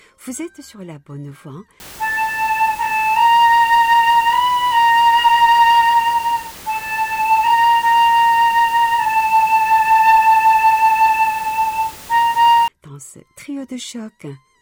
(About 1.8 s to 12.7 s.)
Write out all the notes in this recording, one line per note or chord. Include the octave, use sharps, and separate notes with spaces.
A5
A#5
A5
A#5
B5
A#5
A5
A#5
A#5
A5
A#5
A#5